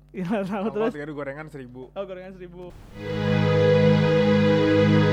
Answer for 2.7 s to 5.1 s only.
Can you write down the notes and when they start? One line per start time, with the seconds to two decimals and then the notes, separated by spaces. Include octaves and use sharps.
2.90 G#2 D#3 G#4 B4
3.32 G#4 B4
4.16 G#4 B4